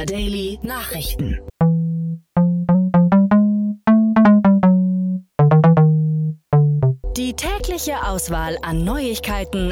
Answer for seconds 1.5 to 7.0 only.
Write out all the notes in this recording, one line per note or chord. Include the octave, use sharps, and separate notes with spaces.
E3
F3
F3
F#3
F3
G3
G#3
A3
A3
G#3
G3
F#3
D3
D#3
E3
D#3
D3
C3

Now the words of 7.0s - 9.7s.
Die tägliche Auswahl an Neuigkeiten